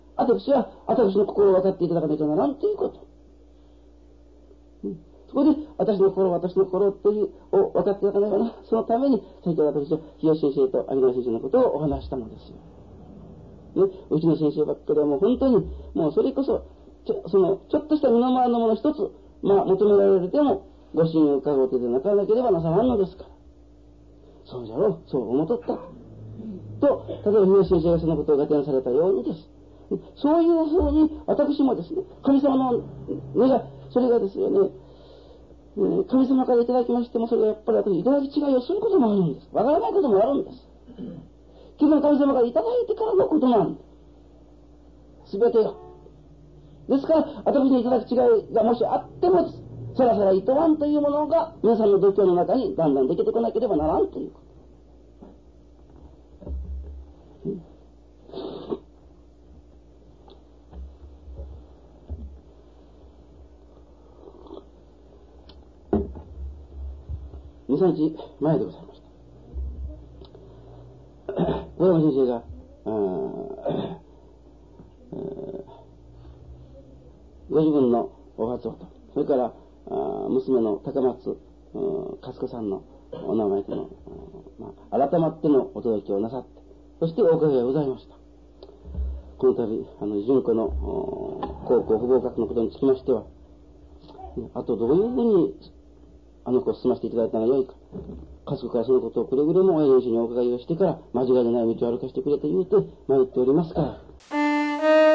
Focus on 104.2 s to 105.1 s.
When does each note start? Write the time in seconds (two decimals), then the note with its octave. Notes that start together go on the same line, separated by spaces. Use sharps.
104.32 D4
104.81 D#4